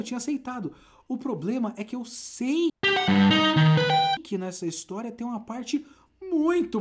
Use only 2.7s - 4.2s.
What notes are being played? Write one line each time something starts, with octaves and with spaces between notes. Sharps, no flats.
G4
F#5
G2
D#4
D#3
B4
G5